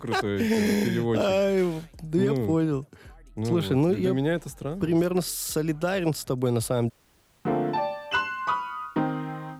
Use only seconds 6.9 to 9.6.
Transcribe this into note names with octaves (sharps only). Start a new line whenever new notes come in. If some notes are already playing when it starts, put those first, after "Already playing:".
D3 F3 A3 A#3 C4
D5 G5 A5
C6 F#6 E7 F#7
B5 C#6 D#6 F6
D#3 C4 D#4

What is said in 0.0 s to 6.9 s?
крутой типа, переводчик. Да я Ну, понял. Ну, слушай, ну, Для я меня это странно. примерно солидарен с тобой, на самом